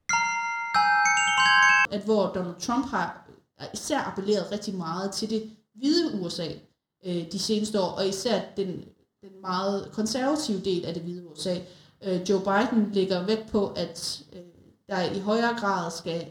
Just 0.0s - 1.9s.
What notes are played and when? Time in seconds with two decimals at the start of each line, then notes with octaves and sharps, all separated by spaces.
0.09 A#5 F6 C7
0.74 G#5 E6 G6
1.06 C#7
1.17 F7
1.27 G7
1.37 C6 G6 F7
1.46 G#6
1.63 C#7
1.69 E7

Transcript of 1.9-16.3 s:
at hvor Donald Trump har især appelleret rigtig meget til det hvide USA øh, de seneste år, og især den, den meget konservative del af det hvide USA. Øh, Joe Biden lægger vægt på, at øh, der i højere grad skal,